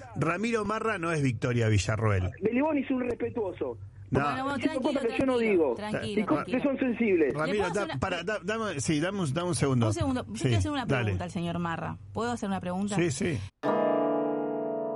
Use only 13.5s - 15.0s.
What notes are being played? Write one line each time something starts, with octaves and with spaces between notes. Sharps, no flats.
D3 E3 G#3 A#3